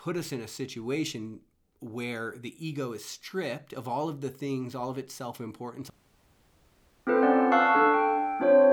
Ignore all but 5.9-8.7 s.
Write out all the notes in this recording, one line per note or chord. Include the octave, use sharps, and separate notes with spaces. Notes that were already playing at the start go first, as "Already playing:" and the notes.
C4 F4 A4 B4 C5
C#4 D5 F#5
F5 A5 C#6 E6 F#6
D4 A4
G5
C4 D4 F4 C5 C#5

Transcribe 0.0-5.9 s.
put us in a situation where the ego is stripped of all of the things, all of its self importance,